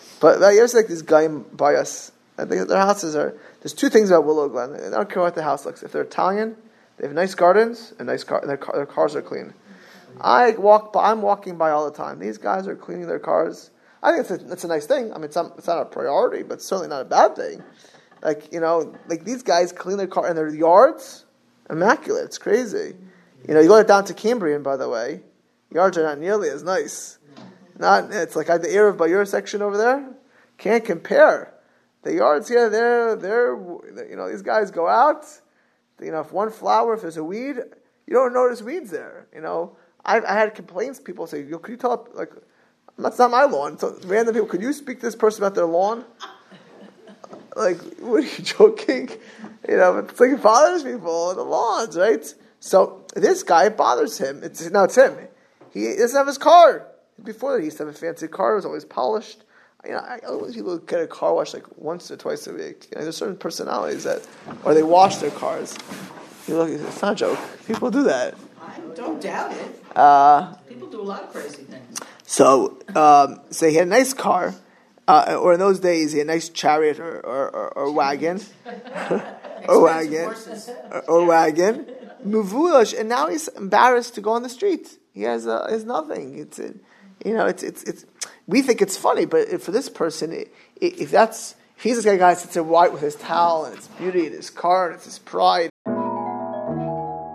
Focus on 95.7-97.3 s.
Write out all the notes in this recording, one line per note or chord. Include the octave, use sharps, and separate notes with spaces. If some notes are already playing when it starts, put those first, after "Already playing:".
A#2 G#3 B3 E5
B5
A#5
G#5
F#5
E5
D#5
D#2 D#3 A#3 E4 E5
F#5
G#5
G#5
F#5